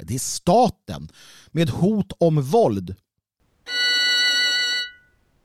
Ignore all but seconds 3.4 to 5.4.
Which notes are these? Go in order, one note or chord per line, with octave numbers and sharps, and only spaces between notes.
F#6 B6